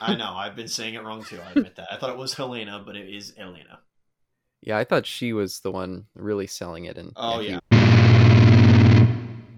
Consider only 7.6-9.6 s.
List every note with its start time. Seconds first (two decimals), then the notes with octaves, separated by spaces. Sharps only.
7.72 G2 A#2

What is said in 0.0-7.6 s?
I know, I've been saying it wrong too. I admit that. I thought it was Helena, but it is Elena. yeah, I thought she was the one really selling it, and Oh, he yeah.